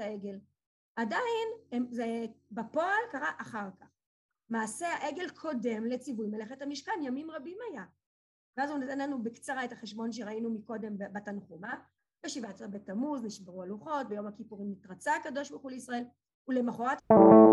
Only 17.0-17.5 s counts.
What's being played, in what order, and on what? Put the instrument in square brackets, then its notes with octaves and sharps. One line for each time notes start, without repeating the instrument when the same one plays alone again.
[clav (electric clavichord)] A3
[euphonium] A2 [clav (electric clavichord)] G3
[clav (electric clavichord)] A3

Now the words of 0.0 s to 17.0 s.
העגל? עדיין הם, זה בפועל קרה אחר כך. מעשה העגל קודם לציווי מלאכת המשכן, ימים רבים היה. ואז הוא נתן לנו בקצרה את החשבון שראינו מקודם בתנחומה, בשבעת בתמוז נשברו הלוחות, ביום הכיפורים נתרצה הקדוש ברוך הוא לישראל, ולמחרת